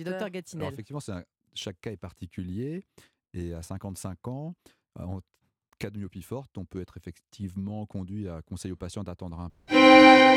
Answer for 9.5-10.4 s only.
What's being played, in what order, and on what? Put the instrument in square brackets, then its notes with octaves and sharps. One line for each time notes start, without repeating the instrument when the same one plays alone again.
[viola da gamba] C4 B4 [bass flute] D#4 [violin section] G5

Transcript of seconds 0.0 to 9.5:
docteur Alors Gatinel. effectivement, c'est un- chaque cas est particulier et à 55 ans, en cas de myopie forte, on peut être effectivement conduit à conseiller aux patients d'attendre un